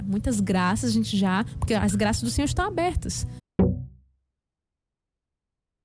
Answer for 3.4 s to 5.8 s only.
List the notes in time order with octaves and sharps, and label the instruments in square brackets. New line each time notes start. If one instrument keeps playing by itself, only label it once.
[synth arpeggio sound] C2 F#2 B2 F#3 G3 B3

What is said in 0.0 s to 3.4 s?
Muitas graças a gente já, porque as graças do Senhor estão abertas.